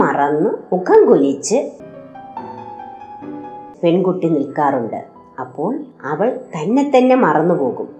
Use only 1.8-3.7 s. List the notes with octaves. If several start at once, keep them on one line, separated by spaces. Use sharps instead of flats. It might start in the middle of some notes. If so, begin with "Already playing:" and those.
Already playing: C#3 E3 G3 C4 D#5
C#5
G5
A2 F#3 B3 A5
G#5
G5
G#5
D3 F#3 B3 D4 G#5
G#5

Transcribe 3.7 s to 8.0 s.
പെൺകുട്ടി നിൽക്കാറുണ്ട്. അപ്പോൾ അവൾ തന്നെ തന്നെ മറന്നുപോകും